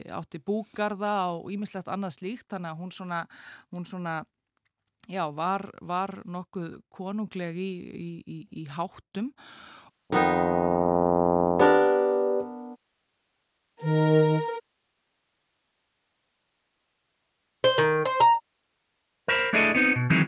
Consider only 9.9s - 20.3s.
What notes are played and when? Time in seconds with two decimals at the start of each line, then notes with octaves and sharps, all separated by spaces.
10.12 F2 D#3 B3 D#4
11.59 B3 D4 G4 A#4 B4 D5
13.83 D#3 A#4
17.64 C5
17.78 D#3
18.05 C5
18.20 A#5
19.28 A#4 C5 B5
19.53 A3 D4 E4 G#4 A4 D#5
19.75 B3 C4 D#4
19.96 B2
20.10 D#3 E3 F#3 G#3 C4 D#4